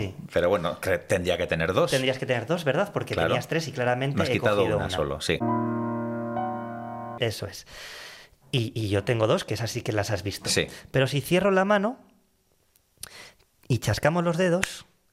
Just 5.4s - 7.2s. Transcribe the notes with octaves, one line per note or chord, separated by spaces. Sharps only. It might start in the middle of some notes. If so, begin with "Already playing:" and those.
Already playing: A#2 A#3 D#4
B5
F#5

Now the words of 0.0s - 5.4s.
Sí. Pero bueno, tendría que tener dos. Tendrías que tener dos, ¿verdad? Porque Claro. tenías tres y claramente Me has he quitado cogido una solo, sí.